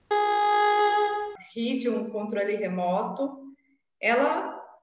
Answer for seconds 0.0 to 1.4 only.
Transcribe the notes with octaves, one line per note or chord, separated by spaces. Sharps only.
G#4